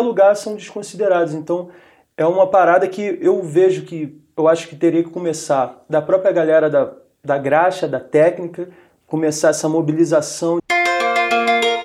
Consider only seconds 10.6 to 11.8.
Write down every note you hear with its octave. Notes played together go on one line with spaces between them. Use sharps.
F4
C5
A#3
F4
A#3
F4
A#4